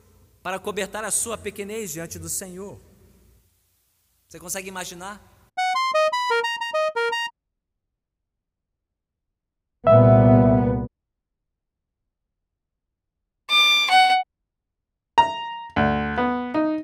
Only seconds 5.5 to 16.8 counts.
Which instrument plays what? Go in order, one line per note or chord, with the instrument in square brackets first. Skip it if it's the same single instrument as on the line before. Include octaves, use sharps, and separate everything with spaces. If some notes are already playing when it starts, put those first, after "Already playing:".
[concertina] F#5
C6
D#5
B5
A#4
A#5
A#5
D#5
A#4
A#5
[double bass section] C2 A#2 B3 [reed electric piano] E5
[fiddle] D6
F#5
[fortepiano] A#5
D2
B3
D#4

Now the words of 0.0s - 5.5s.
para cobertar a sua pequenez diante do Senhor. Você consegue imaginar?